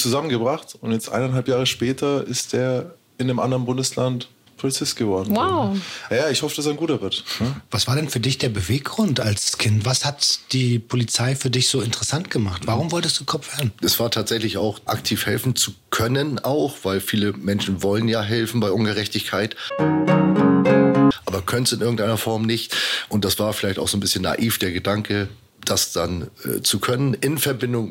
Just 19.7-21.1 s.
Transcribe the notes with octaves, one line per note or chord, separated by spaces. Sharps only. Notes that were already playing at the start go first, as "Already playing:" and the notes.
Already playing: C#5
F#2 D#3 F#3
F#2 D#3 F#3 C#5
F#2 C#3 G#3
F#2 C#3 G#3 C5
C#3 G#3